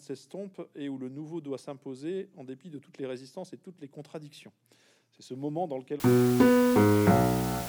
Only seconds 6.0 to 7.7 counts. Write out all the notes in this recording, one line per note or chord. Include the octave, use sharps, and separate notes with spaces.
B2
B3
G#2
B1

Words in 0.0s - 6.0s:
s'estompe et où le nouveau doit s'imposer en dépit de toutes les résistances et toutes les contradictions. c'est ce moment dans lequel